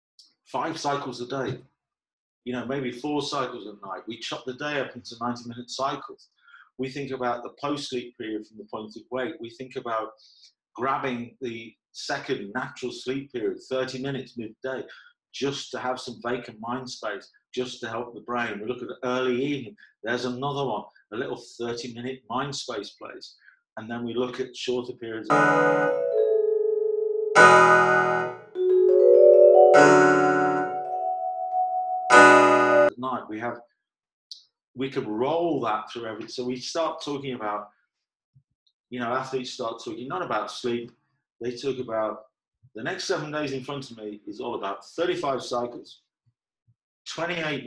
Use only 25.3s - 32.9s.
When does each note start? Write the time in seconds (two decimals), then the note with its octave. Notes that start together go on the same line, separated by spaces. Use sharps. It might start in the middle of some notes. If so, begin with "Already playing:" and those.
Already playing: E2 D3 G#3 B3 C#5
25.49 B4
25.58 C#5
25.88 E5
26.12 A4
26.18 G#4
27.36 E2 B2 G#3 B3
28.55 F#4
28.70 G#4
28.89 C#5
29.00 B4
29.14 D5
29.33 E5
29.54 F#5
29.74 F#2 D3 F#3
30.85 E5
30.92 F#5
31.52 F#5
32.10 B2 G#3 B3 D4 E5
32.70 D5